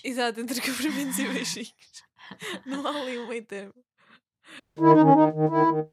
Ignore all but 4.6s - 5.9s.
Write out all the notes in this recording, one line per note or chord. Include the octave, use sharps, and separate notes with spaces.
D#3 E4
D#4
D#3 C#4
D#3 D#4
D#3
D#3 E4
D#3